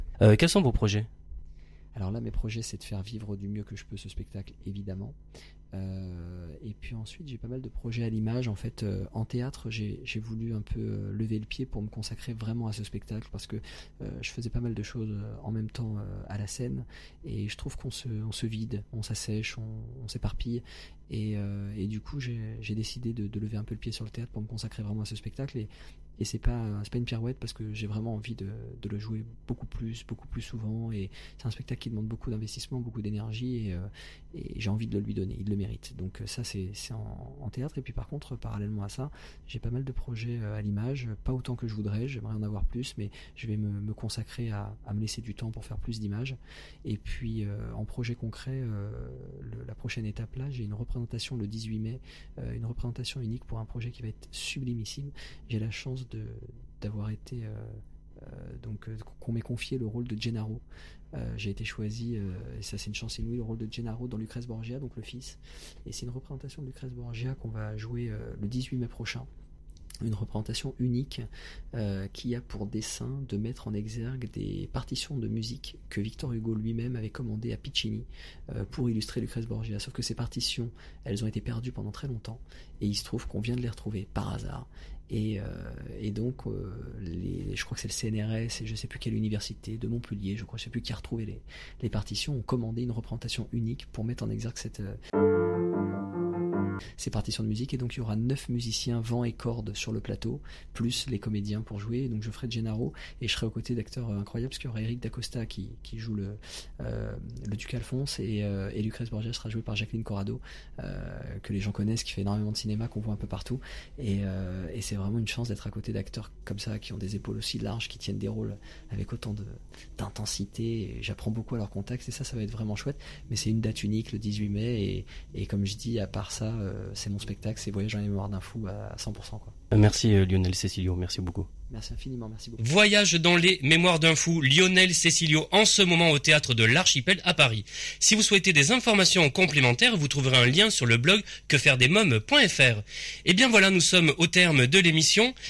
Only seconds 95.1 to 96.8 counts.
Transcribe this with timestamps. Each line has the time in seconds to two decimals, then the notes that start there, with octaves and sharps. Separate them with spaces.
95.13 G2 A4
95.33 F3
95.53 F3
95.73 G2
95.93 G2
96.13 F3
96.33 F3
96.53 G2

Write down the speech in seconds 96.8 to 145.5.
ces partitions de musique. Et donc, il y aura neuf musiciens vent et cordes sur le plateau, plus les comédiens pour jouer. Et donc, je ferai Gennaro et je serai aux côtés d'acteurs incroyables parce qu'il y aura Eric Dacosta qui, qui joue le, le duc Alphonse et, et Lucrèce Borgia sera joué par Jacqueline Corrado, que les gens connaissent, qui fait énormément de cinéma, qu'on voit un peu partout. Et, et c'est vraiment une chance d'être à côté d'acteurs comme ça qui ont des épaules aussi larges, qui tiennent des rôles avec autant d'intensité. J'apprends beaucoup à leur contact et ça, ça va être vraiment chouette. Mais c'est une date unique, le 18 mai, et, comme je dis, à part ça, euh, c'est mon spectacle, c'est Voyage en mémoire d'un fou à 100%. Quoi. Merci euh, Lionel Cecilio, merci beaucoup. Merci infiniment, merci beaucoup. Voyage dans les mémoires d'un fou, Lionel Cecilio, en ce moment au théâtre de l'Archipel à Paris. Si vous souhaitez des informations complémentaires, vous trouverez un lien sur le blog quefairedesmoms.fr. Et eh bien voilà, nous sommes au terme de l'émission.